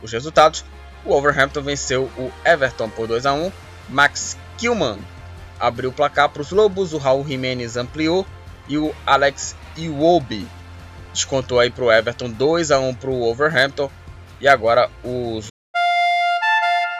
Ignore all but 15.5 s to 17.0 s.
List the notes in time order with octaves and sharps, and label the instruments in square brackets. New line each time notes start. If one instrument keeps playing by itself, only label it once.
[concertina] F5
A5
F5